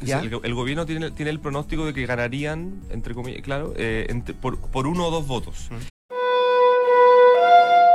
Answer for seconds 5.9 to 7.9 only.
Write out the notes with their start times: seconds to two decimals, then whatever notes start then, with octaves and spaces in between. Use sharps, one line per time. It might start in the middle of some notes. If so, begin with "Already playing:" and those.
6.14 B4
6.85 B4
7.37 F5